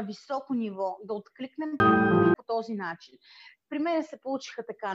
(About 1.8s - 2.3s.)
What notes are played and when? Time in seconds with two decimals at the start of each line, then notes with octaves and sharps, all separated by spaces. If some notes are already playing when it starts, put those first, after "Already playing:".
Already playing: A2 G3 D#6 G6
2.10 F3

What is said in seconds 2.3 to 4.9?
по този начин. При мен се получиха така